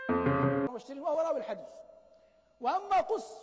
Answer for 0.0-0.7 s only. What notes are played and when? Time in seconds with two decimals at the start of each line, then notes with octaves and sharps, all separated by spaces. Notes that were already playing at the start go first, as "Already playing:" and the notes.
Already playing: C5
0.09 F2
0.26 C#3
0.43 C#3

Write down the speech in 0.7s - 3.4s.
المبشرين وهو راوي الحديث. وأما قص